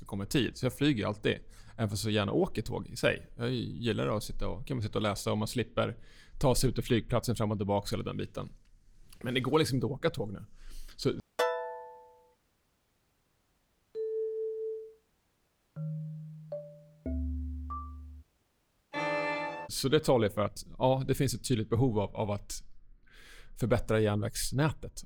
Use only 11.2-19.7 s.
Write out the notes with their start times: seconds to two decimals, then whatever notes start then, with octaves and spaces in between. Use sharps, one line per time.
11.39 B4 E5 A5
13.95 A4
15.76 D#3
16.52 D5
17.06 D2
17.70 D6
18.94 E2 G#2 D#3 D4 A5